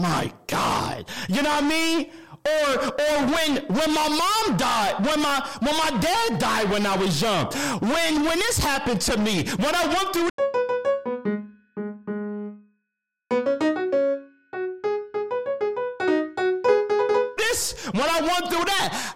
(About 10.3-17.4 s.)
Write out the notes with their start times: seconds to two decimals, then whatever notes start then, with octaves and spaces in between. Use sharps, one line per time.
10.38 C#5
10.54 B4
10.69 B4
10.85 C#5
11.05 B3
11.25 G#3
11.77 G#3
12.07 G#3
13.31 B3
13.46 C#4
13.61 D#4
13.76 F#4
13.92 C#4
14.53 F#4
14.84 G#4
15.14 G#4
15.31 B4
15.46 C#5
15.61 G#4
15.76 B4
16.00 F#4
16.08 D#4
16.37 F#4
16.64 B4
16.68 G#4
16.90 G#4
16.99 B4
17.09 G#4
17.14 B4